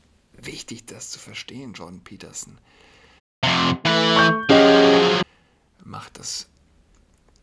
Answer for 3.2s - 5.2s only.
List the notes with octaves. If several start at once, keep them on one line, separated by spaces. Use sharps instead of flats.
F2 C3
E3 A3 B4
C#6 G6
F3 F#3 C#4 G4 G#4 D#5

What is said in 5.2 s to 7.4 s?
macht das,